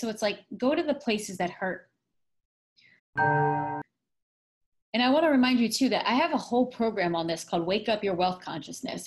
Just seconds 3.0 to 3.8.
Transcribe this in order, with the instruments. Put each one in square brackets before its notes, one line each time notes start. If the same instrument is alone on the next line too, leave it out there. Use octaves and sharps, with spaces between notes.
[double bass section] D3 [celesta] G5 A#5 G6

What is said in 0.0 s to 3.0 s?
So it's like go to the places that hurt.